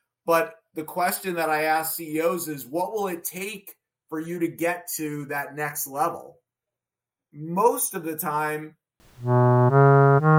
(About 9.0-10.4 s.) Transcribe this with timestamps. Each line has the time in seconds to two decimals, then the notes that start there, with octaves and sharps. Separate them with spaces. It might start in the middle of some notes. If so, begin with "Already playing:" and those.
9.19 B2
9.70 C#3
10.20 D#3